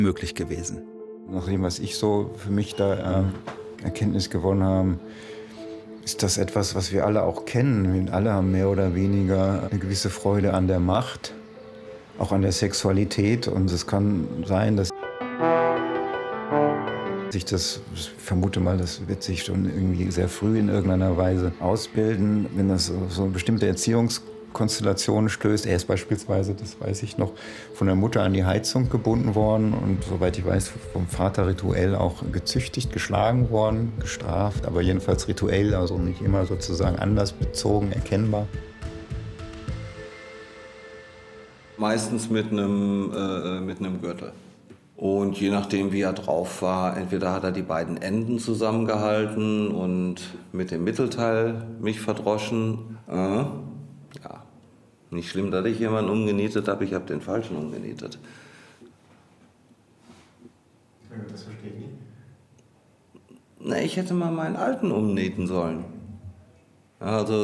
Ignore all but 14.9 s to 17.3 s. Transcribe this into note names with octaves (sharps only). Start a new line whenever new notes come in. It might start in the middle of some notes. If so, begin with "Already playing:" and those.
Already playing: G4
B4
B3
B2 E3
G4
B4
G4
B4
A3
A2 D3
G4
B4
G3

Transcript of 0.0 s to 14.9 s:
möglich gewesen. Nach dem, was ich so für mich da äh, Erkenntnis gewonnen habe, ist das etwas, was wir alle auch kennen. Wir alle haben mehr oder weniger eine gewisse Freude an der Macht auch an der Sexualität. Und es kann sein, dass